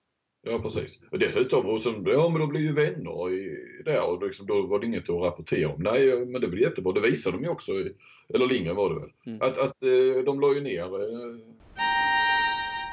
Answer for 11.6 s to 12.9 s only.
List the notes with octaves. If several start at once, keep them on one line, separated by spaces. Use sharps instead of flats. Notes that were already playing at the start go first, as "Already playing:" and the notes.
G5 A#5